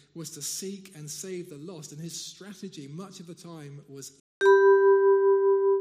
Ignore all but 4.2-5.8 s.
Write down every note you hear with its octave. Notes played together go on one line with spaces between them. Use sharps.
G4 B5